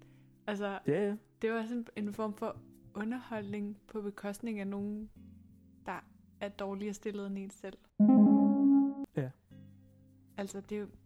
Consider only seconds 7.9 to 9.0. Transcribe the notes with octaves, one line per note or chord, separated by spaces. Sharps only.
G#3
C4
G#3
C#4